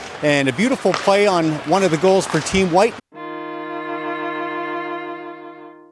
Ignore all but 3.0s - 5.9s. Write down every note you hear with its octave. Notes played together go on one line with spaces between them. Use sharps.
D#3 F4